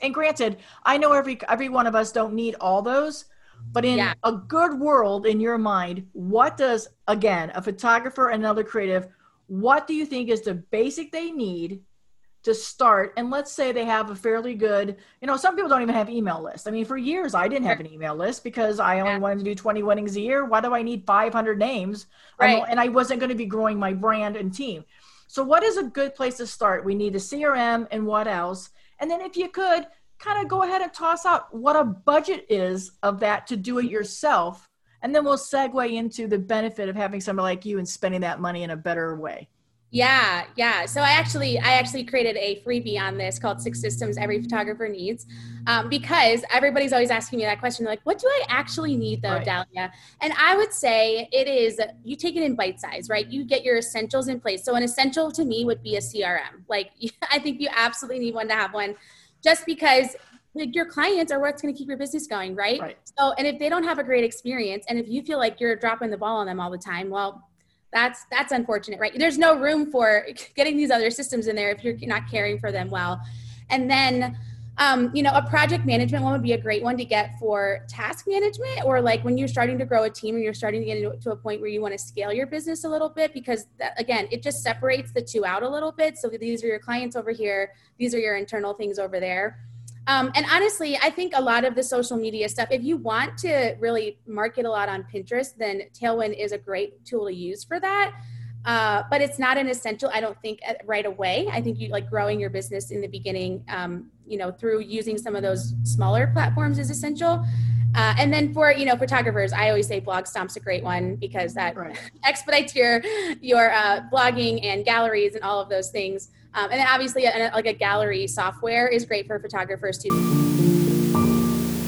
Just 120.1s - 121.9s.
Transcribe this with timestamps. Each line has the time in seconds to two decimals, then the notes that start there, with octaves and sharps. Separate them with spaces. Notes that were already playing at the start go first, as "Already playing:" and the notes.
Already playing: D3 F3 A#3 D6
120.30 D3
120.59 F3
120.87 A#3
121.15 D#2 D6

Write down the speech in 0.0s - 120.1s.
And granted, I know every every one of us don't need all those, but in Yeah. a good world in your mind, what does again a photographer and another creative, what do you think is the basic they need to start? And let's say they have a fairly good, you know, some people don't even have email lists. I mean, for years I didn't have an email list because I only Yeah. wanted to do 20 weddings a year. Why do I need 500 names? Right. and I wasn't going to be growing my brand and team. So, what is a good place to start? We need a CRM and what else? And then, if you could, kind of go ahead and toss out what a budget is of that to do it yourself. And then we'll segue into the benefit of having somebody like you and spending that money in a better way. Yeah, yeah. So I actually, I actually created a freebie on this called Six Systems Every Photographer Needs, um, because everybody's always asking me that question, They're like, what do I actually need though, Right. Dahlia? And I would say it is you take it in bite size, right? You get your essentials in place. So an essential to me would be a CRM. Like, I think you absolutely need one to have one, just because. Like your clients are what's going to keep your business going, right? Right. So, and if they don't have a great experience, and if you feel like you're dropping the ball on them all the time, well, that's that's unfortunate right? There's no room for getting these other systems in there if you're not caring for them well. And then um, you know a project management one would be a great one to get for task management or like when you're starting to grow a team and you're starting to get to a point where you want to scale your business a little bit because that, again it just separates the two out a little bit. So these are your clients over here these are your internal things over there um, and honestly, I think a lot of the social media stuff, if you want to really market a lot on Pinterest, then Tailwind is a great tool to use for that. Uh, but it's not an essential, I don't think, uh, right away. I think you like growing your business in the beginning, um, you know, through using some of those smaller platforms is essential. Uh, and then for you know photographers, I always say Blog Stomp's a great one because that Right. expedites your your uh, blogging and galleries and all of those things. Um, and then obviously, a, like a gallery software is great for photographers too.